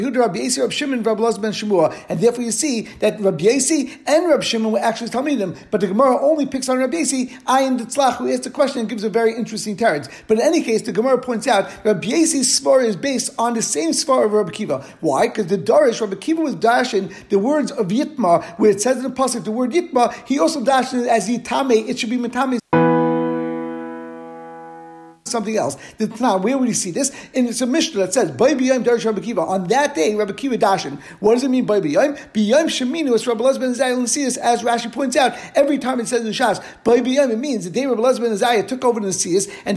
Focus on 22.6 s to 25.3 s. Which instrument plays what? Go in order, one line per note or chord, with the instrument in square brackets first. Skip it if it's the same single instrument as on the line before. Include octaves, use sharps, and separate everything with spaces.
[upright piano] E3 B3 B4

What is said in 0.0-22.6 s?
Huda Rabbi Yasi, Rabbi Shimon, Rabbi Laz ben Shemua. And therefore you see that Rabbi Yasi and Rabbi Shimon were actually telling them, but the Gemara only picks on Rabbi Yasi, Ayin Ditzlach, who asked the question and gives a very interesting teretz. But in any case, the Gemara points out Rabbi Yasi's svara is based on the same svara of Rabbi Kiva. Why? Because the Darish, Rabbi Kiva was dashing the words of Yitma, where it says in the pasuk the word Yitma, he also dashed it as Yitame, it should be Mitame